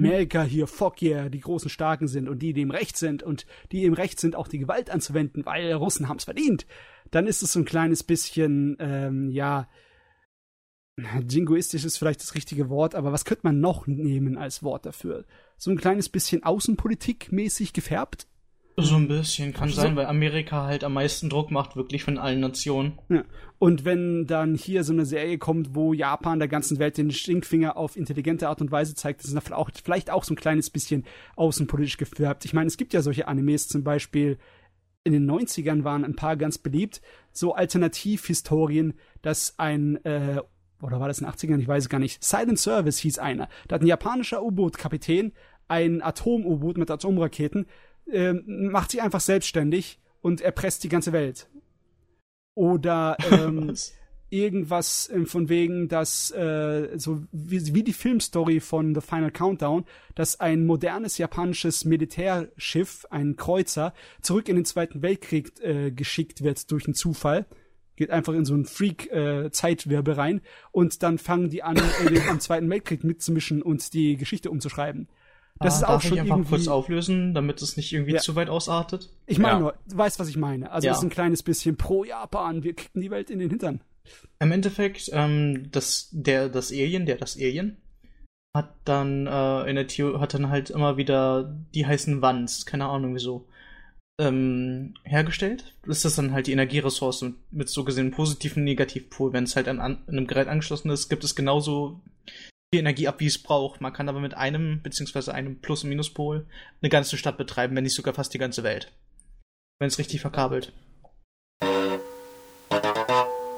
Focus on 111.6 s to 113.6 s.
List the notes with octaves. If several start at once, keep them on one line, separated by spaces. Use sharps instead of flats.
F#2
G2
G#2
A2
B2